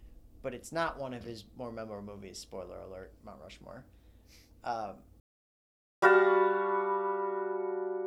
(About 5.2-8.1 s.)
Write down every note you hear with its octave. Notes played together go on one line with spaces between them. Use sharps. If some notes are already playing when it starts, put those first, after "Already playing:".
G3 F#4 F5 A5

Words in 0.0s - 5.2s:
but it's not one of his more memorable movies, spoiler alert, Mount Rushmore. Um,